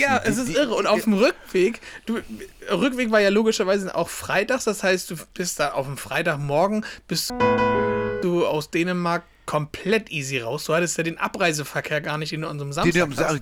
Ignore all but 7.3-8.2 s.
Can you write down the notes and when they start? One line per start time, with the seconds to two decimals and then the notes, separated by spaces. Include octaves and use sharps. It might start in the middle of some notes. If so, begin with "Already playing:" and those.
Already playing: B3
7.40 A2 B4
7.58 B4
7.75 G#3